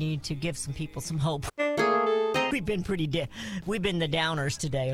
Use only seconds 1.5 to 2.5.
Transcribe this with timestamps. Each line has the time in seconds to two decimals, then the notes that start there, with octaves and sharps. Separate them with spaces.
1.58 D4
1.77 A3 A#3 G#4
2.06 A4
2.34 C4 D#5 A#5 C6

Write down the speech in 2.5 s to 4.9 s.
We've been pretty, da- we've been the downers today.